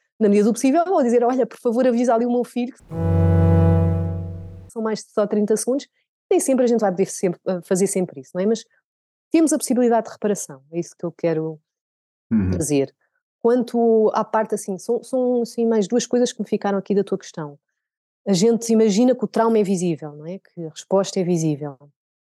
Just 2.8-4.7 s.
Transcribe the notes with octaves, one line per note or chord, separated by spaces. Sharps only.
F#2 E3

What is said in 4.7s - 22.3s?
são mais só 30 segundos. Nem sempre a gente vai poder sempre, ah, fazer sempre isso, não é? Mas temos a possibilidade de reparação, é isso que eu quero uhum. trazer. Quanto à parte assim, são, são assim, mais duas coisas que me ficaram aqui da tua questão. A gente imagina que o trauma é visível, não é? Que a resposta é visível.